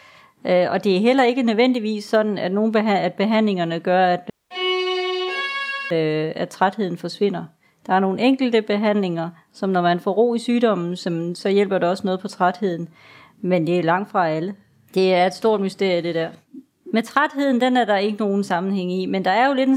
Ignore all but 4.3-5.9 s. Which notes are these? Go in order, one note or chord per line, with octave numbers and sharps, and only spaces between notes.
F#4
C#5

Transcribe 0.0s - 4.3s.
Øh, og det er heller ikke nødvendigvis sådan, at, nogle beha- at behandlingerne gør, at,